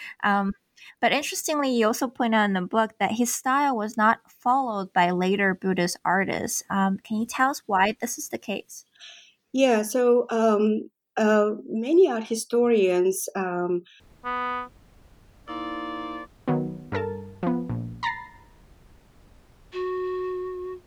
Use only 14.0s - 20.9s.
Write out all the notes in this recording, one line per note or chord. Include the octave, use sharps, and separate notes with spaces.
B3
A#3 D#4 E4 C5 D5
D#3 F#3 B3
G2 A4 A#4 A5
F3 B3
A#1
A#5 B5 A6 A#6 C7
F#4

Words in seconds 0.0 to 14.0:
Um, but interestingly, you also point out in the book that his style was not followed by later Buddhist artists. Um, can you tell us why this is the case? Yeah, so um, uh, many art historians um,